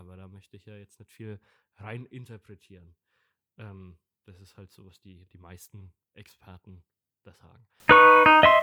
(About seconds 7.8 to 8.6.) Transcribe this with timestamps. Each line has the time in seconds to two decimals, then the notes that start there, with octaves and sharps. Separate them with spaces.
7.89 D#4 B4 C#6
8.26 D#4
8.43 D#5 E5 C6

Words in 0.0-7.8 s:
Aber da möchte ich ja jetzt nicht viel rein interpretieren. Ähm, das ist halt so, was die, die meisten Experten das sagen.